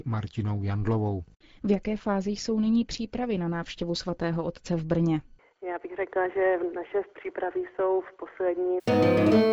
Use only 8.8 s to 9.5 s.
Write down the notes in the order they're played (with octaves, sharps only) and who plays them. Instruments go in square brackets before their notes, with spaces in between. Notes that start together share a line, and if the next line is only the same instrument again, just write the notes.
[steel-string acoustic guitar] G#2 B3
F3
G#2
G#3
A3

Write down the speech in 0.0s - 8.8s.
Martinou Jandlovou. V jaké fázi jsou nyní přípravy na návštěvu svatého otce v Brně? Já bych řekla, že naše přípravy jsou v poslední